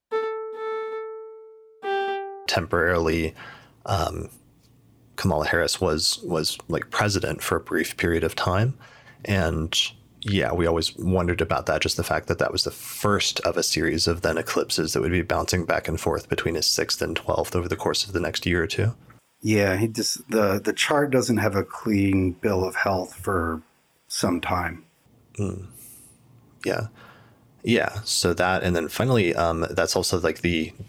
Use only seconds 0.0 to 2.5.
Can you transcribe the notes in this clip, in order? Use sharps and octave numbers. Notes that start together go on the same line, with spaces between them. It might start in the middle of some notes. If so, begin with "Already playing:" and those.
A4
A4
G4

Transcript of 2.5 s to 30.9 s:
temporarily um, Kamala Harris was was like president for a brief period of time, and yeah, we always wondered about that. Just the fact that that was the first of a series of then eclipses that would be bouncing back and forth between his sixth and twelfth over the course of the next year or two. Yeah, he just the the chart doesn't have a clean bill of health for some time. Mm. Yeah. Yeah, so that, and then finally, um, that's also like the